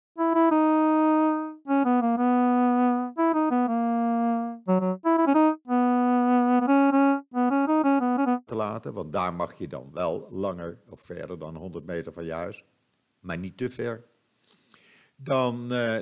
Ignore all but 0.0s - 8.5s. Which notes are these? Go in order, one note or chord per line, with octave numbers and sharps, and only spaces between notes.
E4
E4
D#4
C#4
B3
A#3
B3
E4
D#4
B3
A#3
F#3
F#3
E4
E4
C#4
D#4
B3
B3
C#4
C#4
B3
C#4
D#4
C#4
B3
C#4
B3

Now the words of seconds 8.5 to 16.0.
te laten, want daar mag je dan wel langer of verder dan 100 meter van je huis, maar niet te ver, dan, uh,